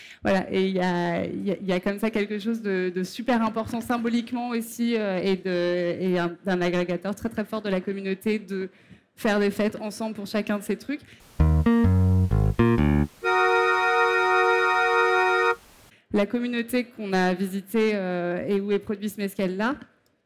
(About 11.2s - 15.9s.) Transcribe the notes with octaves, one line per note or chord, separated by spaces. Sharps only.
D#2
A#3
F#2
G#1
A#2
D2
F#4 A#4 D#6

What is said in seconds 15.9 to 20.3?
La communauté qu'on a visitée et où est produit ce mescal-là,